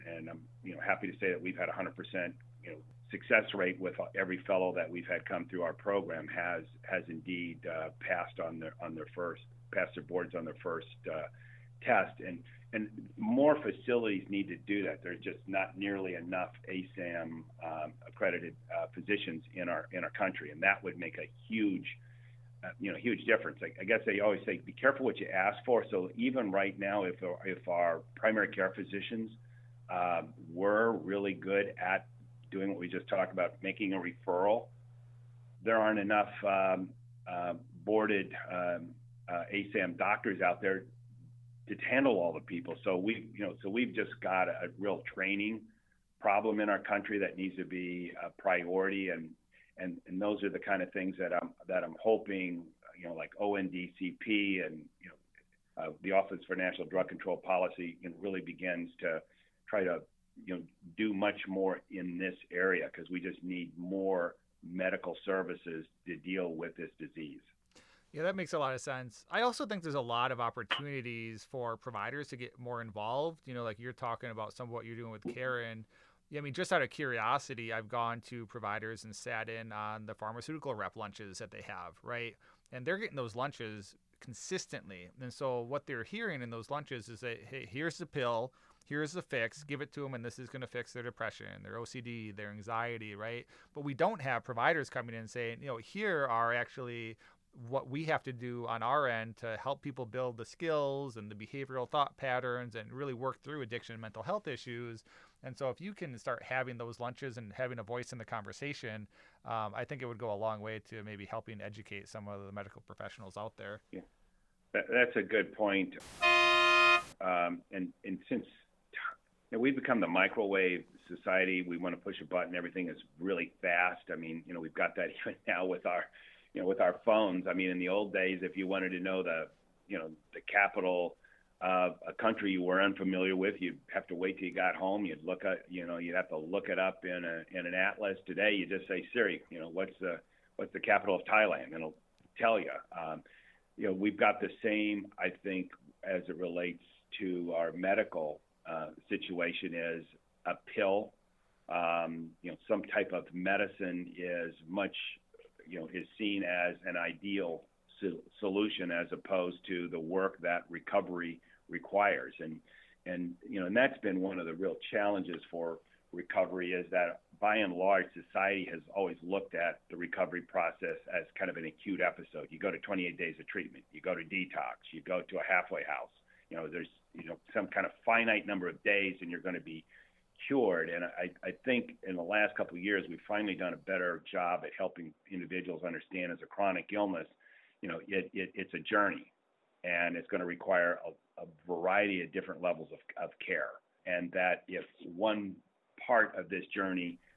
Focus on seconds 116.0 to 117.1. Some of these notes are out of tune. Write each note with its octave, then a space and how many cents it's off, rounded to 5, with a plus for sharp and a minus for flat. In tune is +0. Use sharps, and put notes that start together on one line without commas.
F4 +0 D#5 +0